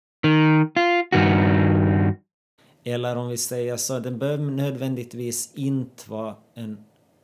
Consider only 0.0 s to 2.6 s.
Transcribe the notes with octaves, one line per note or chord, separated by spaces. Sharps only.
D#3
F4
G2 D#3 F#4